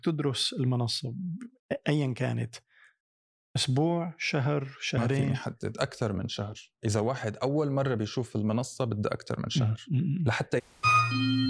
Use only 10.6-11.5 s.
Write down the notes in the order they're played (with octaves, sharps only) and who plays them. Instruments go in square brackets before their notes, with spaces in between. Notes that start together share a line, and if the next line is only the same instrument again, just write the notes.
[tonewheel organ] A#2 [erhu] D#6
[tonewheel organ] C4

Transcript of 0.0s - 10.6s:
تدرس المنصة ايا كانت. أسبوع شهر شهرين ما فيني أحدد أكثر من شهر. إذا واحد أول مرة بيشوف المنصة بدها أكثر من شهر. لحتى